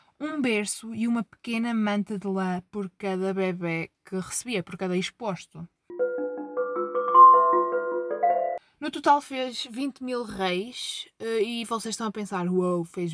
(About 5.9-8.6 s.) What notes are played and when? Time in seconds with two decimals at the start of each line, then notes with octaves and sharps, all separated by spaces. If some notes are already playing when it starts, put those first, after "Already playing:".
Already playing: F4
5.99 B4
6.18 D4
6.37 D4
6.57 B4 D6
6.76 F4 E6
6.95 B4 D6
7.08 D6
7.14 F4 C6
7.33 B4 E5
7.53 F4
7.72 B4
7.92 F4
8.11 A4 D5
8.23 F5
8.30 C5 E5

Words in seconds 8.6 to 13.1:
No total fez 20 mil reis eh, e vocês estão a pensar, uau, wow, fez